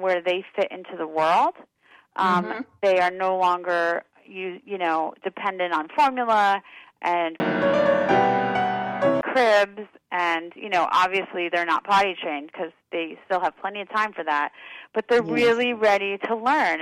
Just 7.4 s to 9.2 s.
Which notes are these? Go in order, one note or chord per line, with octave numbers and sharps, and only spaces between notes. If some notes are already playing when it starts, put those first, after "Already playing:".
Already playing: G1 G2 D#3 F#3 A#3
C#5
D5
C#5
C2 B2 G3 B3 G5
F#5
C3 E3 C#5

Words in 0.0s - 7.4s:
where they fit into the world. Um, mm-hmm. They are no longer you you know dependent on formula and